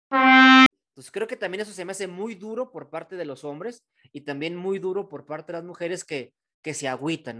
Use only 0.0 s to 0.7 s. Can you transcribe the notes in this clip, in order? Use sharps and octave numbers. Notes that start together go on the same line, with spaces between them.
C4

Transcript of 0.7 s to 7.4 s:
Entonces creo que también eso se me hace muy duro por parte de los hombres y también muy duro por parte de las mujeres que, que se agüitan,